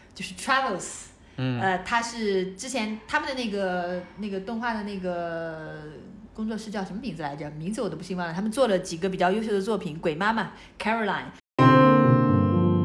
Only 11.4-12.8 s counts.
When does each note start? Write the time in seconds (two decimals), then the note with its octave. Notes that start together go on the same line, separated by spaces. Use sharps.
11.59 D3 C4
11.82 A#3
12.05 D3
12.29 G2
12.52 F3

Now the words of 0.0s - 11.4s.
就是 Travels。嗯呃，他是之前他们的那个那个动画的那个工作室叫什么名字来着？名字我都不姓忘了。他们做了几个比较优秀的作品，《鬼妈妈》Caroline，